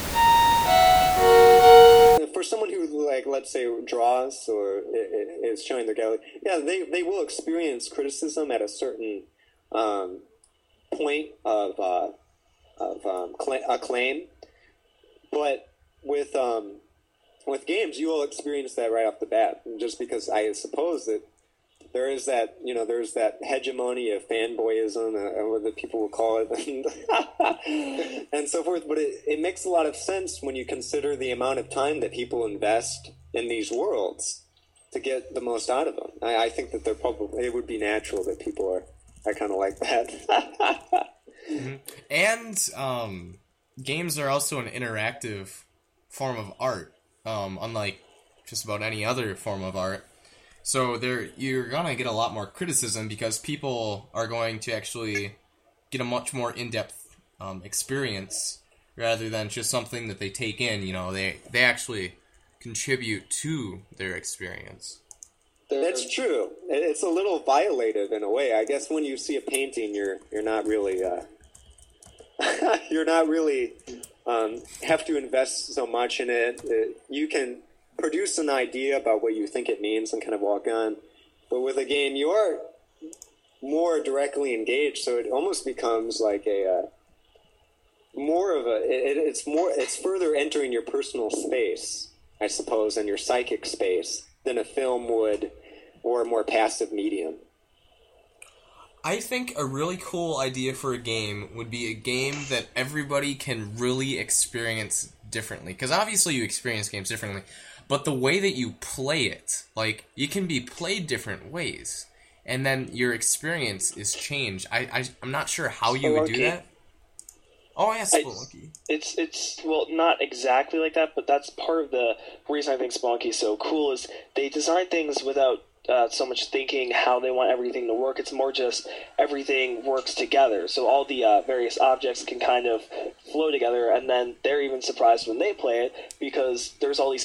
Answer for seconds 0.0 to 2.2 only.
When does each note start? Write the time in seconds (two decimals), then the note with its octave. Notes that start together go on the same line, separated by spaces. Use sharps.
0.13 A#5
0.66 E5 F#5
1.16 F#4 A#4
1.61 A#4 F#5